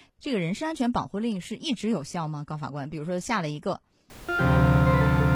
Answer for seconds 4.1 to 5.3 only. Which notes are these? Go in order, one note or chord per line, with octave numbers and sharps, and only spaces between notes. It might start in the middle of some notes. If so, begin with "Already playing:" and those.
F4
D2 C3 F3 G4
C5
B4
A4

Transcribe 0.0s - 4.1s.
这个人身安全保护令是一直有效吗？高法官，比如说下了一个，